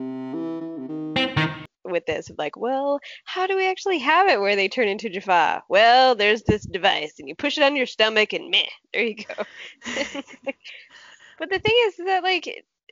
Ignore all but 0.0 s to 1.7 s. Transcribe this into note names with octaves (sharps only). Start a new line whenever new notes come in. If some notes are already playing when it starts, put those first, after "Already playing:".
Already playing: C3
E3
E3
C3
D#3
E3 C4
D#3 E3